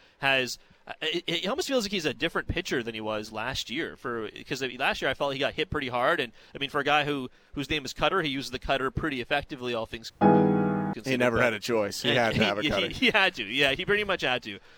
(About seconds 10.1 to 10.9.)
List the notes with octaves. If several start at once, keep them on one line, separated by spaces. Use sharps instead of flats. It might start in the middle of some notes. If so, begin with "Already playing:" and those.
G2 D#3 G#3 B3 E4 G#5